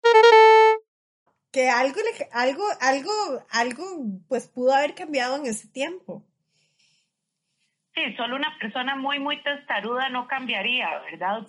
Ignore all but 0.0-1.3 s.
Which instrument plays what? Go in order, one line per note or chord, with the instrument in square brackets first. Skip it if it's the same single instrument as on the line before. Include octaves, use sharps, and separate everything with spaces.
[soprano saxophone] A#4
A4
A#4
A4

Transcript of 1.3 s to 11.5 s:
que algo, algo, algo, algo, pues pudo haber cambiado en ese tiempo. Sí, solo una persona muy, muy testaruda no cambiaría, ¿verdad?